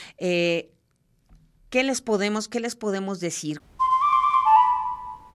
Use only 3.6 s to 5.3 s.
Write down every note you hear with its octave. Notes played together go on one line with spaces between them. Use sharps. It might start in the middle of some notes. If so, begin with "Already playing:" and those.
C6
C6
D6
C6
D6
C6
A5
B5